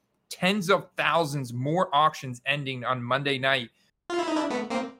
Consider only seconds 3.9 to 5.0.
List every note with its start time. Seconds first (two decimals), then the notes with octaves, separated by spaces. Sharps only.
4.10 F4
4.19 E4
4.28 D#4
4.36 D4 E4
4.50 A3 B3
4.70 A#3 C4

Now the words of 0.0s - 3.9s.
tens of thousands more auctions ending on Monday night